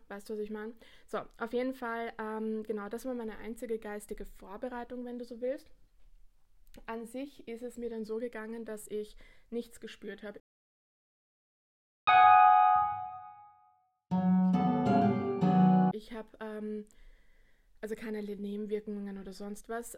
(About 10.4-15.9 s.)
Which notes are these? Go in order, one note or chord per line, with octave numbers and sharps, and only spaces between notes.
F#5 G#5 D#6
F#3
D#2 B3 A4
B2 G3 G#3 C#4 F5 G#5
G4
D#3 F#3 B3 D4 F#4 G#5